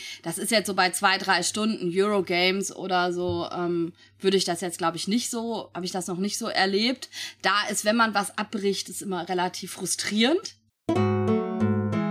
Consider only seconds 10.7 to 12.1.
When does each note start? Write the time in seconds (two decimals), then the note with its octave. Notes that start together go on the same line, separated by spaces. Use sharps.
10.89 E4
10.95 G#2 F#4
11.27 F#3 A3
11.60 G#2
11.92 E3 G#3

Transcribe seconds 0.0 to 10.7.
Das ist jetzt so bei zwei, drei Stunden Eurogames oder so, ähm, würde ich das jetzt, glaube ich, nicht so, habe ich das noch nicht so erlebt. Da ist, wenn man was abbricht, ist immer relativ frustrierend.